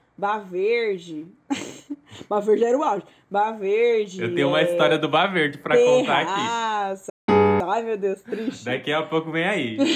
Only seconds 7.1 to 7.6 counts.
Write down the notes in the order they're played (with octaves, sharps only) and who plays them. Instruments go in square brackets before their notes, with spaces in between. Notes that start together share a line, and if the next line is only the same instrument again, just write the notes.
[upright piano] G2 G#4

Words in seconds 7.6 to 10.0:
Ai, meu Deus, triste. Daqui a pouco vem aí.